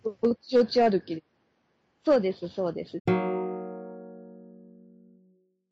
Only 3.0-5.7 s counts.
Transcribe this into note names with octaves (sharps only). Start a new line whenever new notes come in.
F#3 A#3 D#4